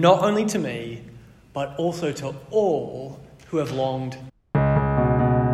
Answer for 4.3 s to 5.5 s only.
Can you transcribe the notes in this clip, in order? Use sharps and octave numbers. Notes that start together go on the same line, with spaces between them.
C#2
C#2
B2
B2